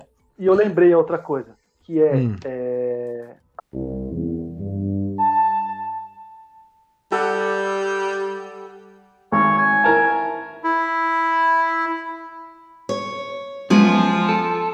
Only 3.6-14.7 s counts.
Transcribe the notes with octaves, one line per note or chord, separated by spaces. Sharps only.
C2
E2
G2
A5
G3 G4 A4 F#5
G#1 C#5
G#5
E4 A#4 A5
E4
C#5
F#2 F3 G#3 B3 F4 G#4
A4